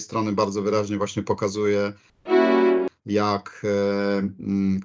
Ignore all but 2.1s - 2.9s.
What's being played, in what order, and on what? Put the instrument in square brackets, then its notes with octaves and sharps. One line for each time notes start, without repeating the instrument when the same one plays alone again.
[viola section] G3 A#3 C#4 E4 F#4